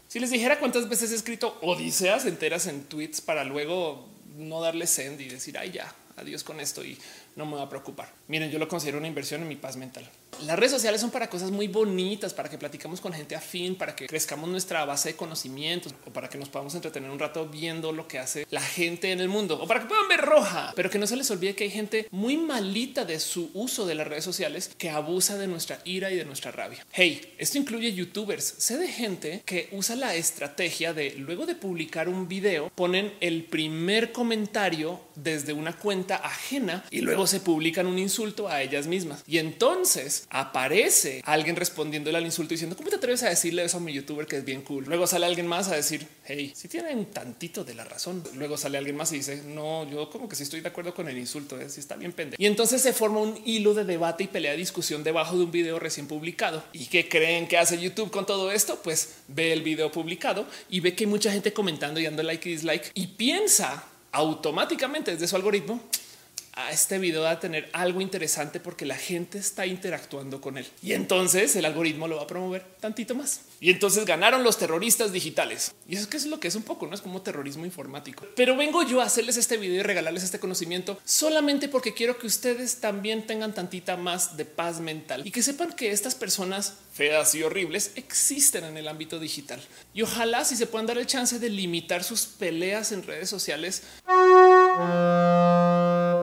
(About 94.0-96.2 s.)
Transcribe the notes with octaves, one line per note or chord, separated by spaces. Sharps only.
F#4
F3